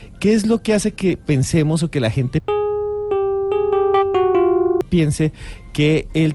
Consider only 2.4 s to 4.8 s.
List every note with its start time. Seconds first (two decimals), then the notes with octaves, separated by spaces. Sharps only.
2.48 G#4
3.11 G4
3.52 G#4
3.72 G4
3.94 G4
4.15 F#4
4.35 F4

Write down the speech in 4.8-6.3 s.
piense que él